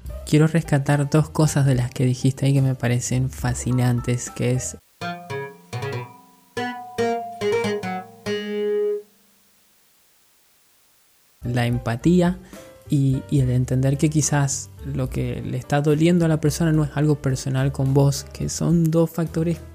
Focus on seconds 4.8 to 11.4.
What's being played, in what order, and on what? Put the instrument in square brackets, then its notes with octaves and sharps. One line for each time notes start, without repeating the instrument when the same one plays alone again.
[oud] F3
C#3
B2
C#3
B2
B3
A#3
G#3
A#3
G#3
F#3
G#3